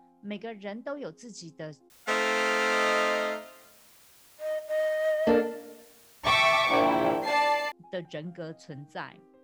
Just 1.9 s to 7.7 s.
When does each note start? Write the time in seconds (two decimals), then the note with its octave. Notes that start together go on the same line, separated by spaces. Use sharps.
2.08 A3 C4 D#4 D#5 F5
4.40 D#5
4.68 D#5
5.27 A#3 D4 A4
6.25 E5 G5 A5 C#6 D6
6.70 A#1 E4 G5
7.26 D5 A5 C7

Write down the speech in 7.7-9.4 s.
的人格存在，